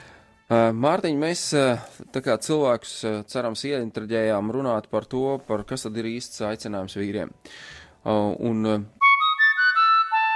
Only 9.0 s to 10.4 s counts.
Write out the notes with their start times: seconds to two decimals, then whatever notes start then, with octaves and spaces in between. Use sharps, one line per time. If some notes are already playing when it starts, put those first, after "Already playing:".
9.01 C#6
9.20 D#6
9.39 A6
9.57 F#6
9.76 E6
10.12 A5